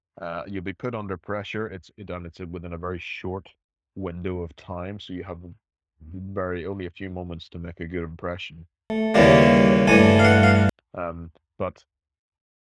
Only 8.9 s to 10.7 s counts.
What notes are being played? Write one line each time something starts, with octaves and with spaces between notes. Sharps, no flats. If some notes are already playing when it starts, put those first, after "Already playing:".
Already playing: A3
D#2 C#3 E3 G3 A#3
G2 E3 A3 G#5
F5
F#5
F5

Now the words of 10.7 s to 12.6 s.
Um, but